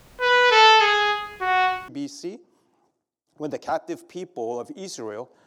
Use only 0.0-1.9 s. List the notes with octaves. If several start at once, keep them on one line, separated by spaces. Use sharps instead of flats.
B4
A4
G#4
F#4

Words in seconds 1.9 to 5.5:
BC, when the captive people of Israel